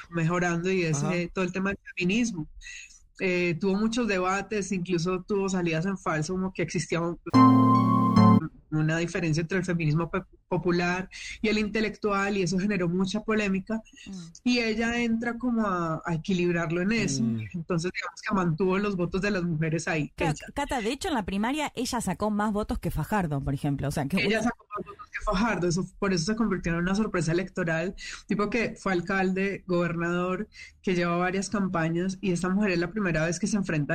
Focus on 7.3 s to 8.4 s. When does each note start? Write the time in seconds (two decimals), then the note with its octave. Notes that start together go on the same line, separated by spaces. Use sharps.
7.34 A#2 F#3 A3 C4 C6
7.75 C#6
8.16 A2 F#3 A3 C4 C6